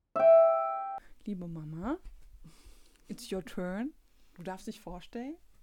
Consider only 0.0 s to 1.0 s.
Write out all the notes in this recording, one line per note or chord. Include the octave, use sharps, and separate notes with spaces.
E5 G5